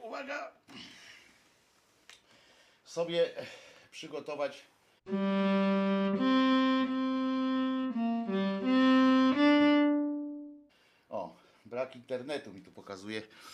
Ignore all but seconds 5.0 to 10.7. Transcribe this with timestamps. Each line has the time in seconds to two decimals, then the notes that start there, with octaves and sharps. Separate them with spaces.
5.11 G3
6.17 C4
6.88 C4
7.94 A#3
8.30 G3
8.65 C4
9.36 D4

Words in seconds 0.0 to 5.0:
Uwaga! Sobie przygotować.